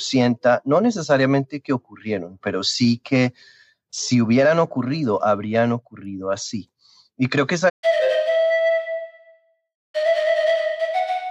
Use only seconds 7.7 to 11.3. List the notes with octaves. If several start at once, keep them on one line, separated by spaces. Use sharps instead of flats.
E5
D#5
C5
D#5
E5
D#5
E5
D#5
E5
D#5
E5
D#5
E5
F#5
F#5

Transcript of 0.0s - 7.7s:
sienta, no necesariamente que ocurrieron, pero sí que si hubieran ocurrido, habrían ocurrido así. Y creo que esa